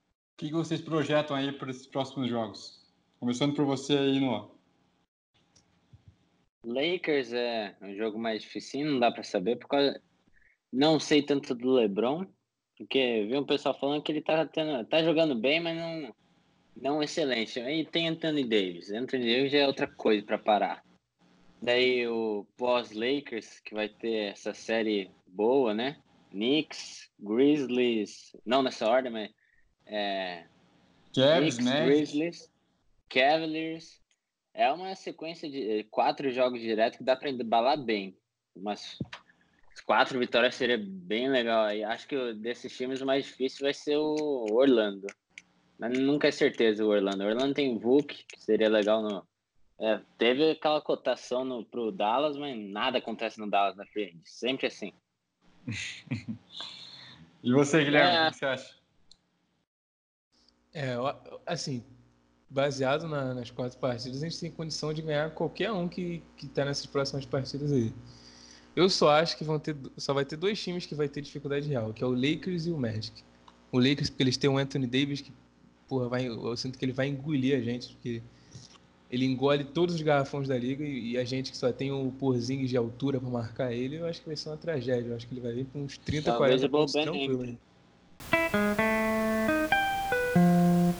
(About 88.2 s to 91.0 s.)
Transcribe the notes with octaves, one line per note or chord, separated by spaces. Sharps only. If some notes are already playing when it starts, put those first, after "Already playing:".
E4
G#3
A3
D#4
G5
B4
F3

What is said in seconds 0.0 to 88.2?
que vocês projetam aí para esses próximos jogos? Começando por você aí, Noah. Lakers é um jogo mais difícil, não dá para saber, porque não sei tanto do LeBron, porque vi um pessoal falando que ele tá, tendo, tá jogando bem, mas não, não excelente. Aí tem Anthony Davis. Anthony Davis é outra coisa para parar. Daí o pós-Lakers, que vai ter essa série boa, né? Knicks, Grizzlies, não nessa ordem, mas é, Cavs, né? Grizzlies, Cavaliers. É uma sequência de quatro jogos direto que dá para embalar bem. Umas quatro vitórias seria bem legal. aí acho que desses times o mais difícil vai ser o Orlando. Mas nunca é certeza o Orlando. O Orlando tem o Vuk, que seria legal no. É, teve aquela cotação no, pro Dallas, mas nada acontece no Dallas na frente. Sempre assim. e você, Guilherme, é, o que você acha? É, assim, baseado na, nas quatro partidas, a gente tem condição de ganhar qualquer um que, que tá nessas próximas partidas aí. Eu só acho que vão ter, só vai ter dois times que vai ter dificuldade real, que é o Lakers e o Magic. O Lakers, porque eles têm o Anthony Davis, que, porra, vai, eu sinto que ele vai engolir a gente, porque ele engole todos os garrafões da liga e, e a gente que só tem o Porzingis de altura para marcar ele, eu acho que vai ser uma tragédia. Eu acho que ele vai vir com uns 30, Talvez 40 pontos tranquilo.